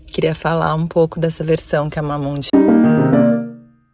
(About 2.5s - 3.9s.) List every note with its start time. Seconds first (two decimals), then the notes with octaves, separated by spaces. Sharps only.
2.53 G3 D#4
2.68 A#3
2.84 D#3
2.97 C3
3.12 A#3 D5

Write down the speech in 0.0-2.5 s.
queria falar um pouco dessa versão que a Mamundi